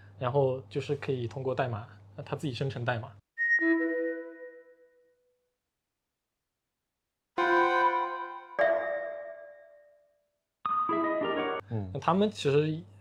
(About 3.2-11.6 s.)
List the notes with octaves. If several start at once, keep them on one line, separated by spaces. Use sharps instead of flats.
A#6
E4
B4
F4 C5 F#5 G5 B5
D5 E5
D#6
E4 G#4 E5
D#5
D4 G4 A#4
A#4 C#5 F#5 D6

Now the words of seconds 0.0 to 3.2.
然后就是可以通过代码，呃它自己生成代码。